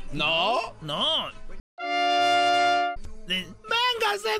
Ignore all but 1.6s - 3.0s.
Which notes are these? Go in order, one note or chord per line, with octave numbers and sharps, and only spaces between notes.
D4 F#4 D5 F5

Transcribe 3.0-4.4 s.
De- Véngase,